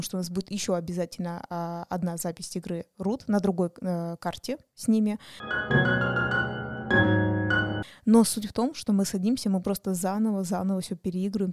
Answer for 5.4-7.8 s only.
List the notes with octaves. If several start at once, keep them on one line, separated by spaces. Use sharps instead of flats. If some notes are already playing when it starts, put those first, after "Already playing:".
Already playing: D#6 G#6
F#6
B2 F#3 G#6
F#6
F6
F6
F#6
G#2 F#3 G#6
F#6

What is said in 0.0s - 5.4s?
что у нас будет еще обязательно а, одна запись игры рут на другой э, карте с ними.